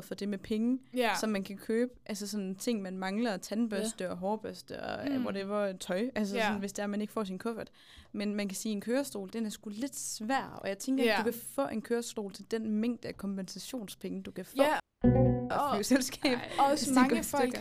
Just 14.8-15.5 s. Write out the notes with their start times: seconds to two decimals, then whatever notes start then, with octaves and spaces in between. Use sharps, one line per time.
15.04 C2 B2 B3
15.15 C4
15.26 B3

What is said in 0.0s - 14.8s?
for det med penge, ja. som man kan købe. Altså sådan ting, man mangler, tandbørste ja. og hårbørste og Mm. mm. whatever, tøj. Altså Ja. sådan, hvis det er, man ikke får sin kuffert. Men man kan sige, at en kørestol, den er sgu lidt svær, og jeg tænker, Ja. at du kan få en kørestol til den mængde af kompensationspenge, du kan få Ja,